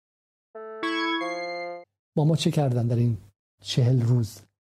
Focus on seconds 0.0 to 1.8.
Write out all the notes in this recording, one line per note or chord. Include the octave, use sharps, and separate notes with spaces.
A3
E4 C#6 G#6
F3 C7